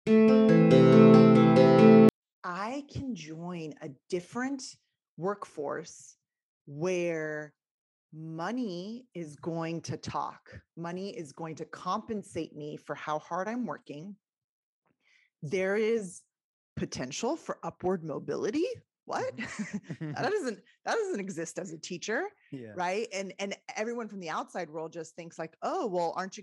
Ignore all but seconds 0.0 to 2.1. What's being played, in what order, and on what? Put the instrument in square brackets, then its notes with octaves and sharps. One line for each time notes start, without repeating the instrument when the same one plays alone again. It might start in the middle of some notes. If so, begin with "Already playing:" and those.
[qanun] A3
C4
E3
C3
A3
C4
E3
C3
A3